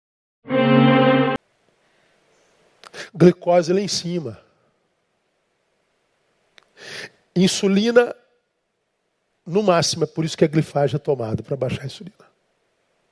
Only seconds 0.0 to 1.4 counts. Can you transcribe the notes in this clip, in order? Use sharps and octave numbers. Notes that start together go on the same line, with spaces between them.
C#3 A#3 C4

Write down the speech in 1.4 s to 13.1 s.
Glicose lá em cima. Insulina no máximo, é por isso que a glifagem é tomada, para baixar a insulina.